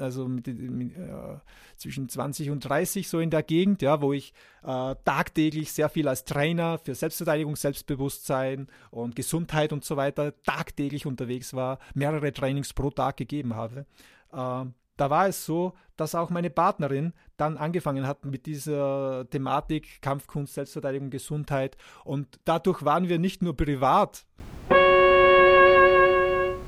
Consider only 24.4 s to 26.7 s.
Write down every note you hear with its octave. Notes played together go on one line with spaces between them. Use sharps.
F#4 C#5